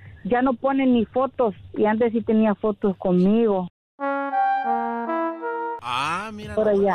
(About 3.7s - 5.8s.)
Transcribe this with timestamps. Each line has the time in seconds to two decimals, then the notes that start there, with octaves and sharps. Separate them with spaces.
4.00 C#4
4.32 G5
4.66 A#3
5.07 E4
5.43 A#4